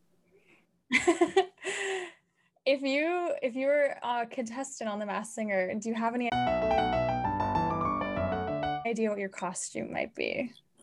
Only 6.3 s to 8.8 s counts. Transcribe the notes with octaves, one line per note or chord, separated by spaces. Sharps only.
B2 F#5
B1 E5
A3 E5
G5
B1 F#5
B2 E5
B1 G5
G2 A5
G1 A5
E3 A5
G1 D6
D6
G2 C#6
G1 D5
F#2 E5
A3 F#5
D3 E5
F#5